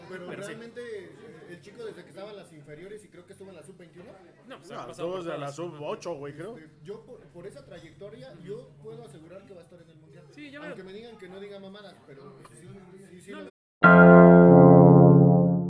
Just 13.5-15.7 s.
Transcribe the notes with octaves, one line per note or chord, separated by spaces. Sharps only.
F2 F3 F4 E5 F6
C#3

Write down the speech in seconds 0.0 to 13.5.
Pero, realmente eh, el chico desde que estaba en las inferiores y creo que estuvo en la sub-21. No, pues No, todos de la todas. sub 8, güey, creo. este, yo por, por esa trayectoria, yo puedo asegurar que va a estar en el mundial. Sí, yo Aunque veo- me digan que no diga mamadas, pero sí, sí, sí No, lo no.